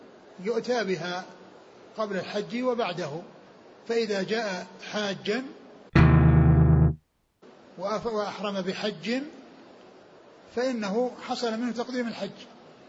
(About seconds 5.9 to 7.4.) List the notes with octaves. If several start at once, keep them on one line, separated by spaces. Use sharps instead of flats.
D#2 C3 E3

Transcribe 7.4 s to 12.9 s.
وأحرم بحج فإنه حصل منه تقديم الحج.